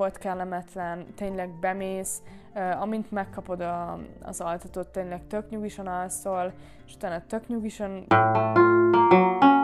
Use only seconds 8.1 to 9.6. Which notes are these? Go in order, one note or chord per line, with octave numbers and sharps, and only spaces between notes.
A2
A3
F4
A#3
F#3
C#4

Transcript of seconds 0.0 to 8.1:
volt kellemetlen, tényleg bemész, amint megkapod a, az altatót, tényleg tök nyugisan alszol, és utána tök nyugisan